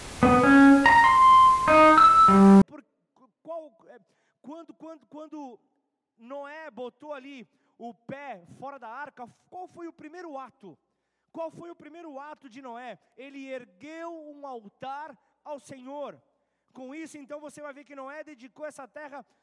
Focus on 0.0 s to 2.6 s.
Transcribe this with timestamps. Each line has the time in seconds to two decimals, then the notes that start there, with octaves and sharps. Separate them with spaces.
0.23 B3
0.43 C#4
0.86 A#5
1.04 C6
1.68 D#4
1.98 E6
2.28 G3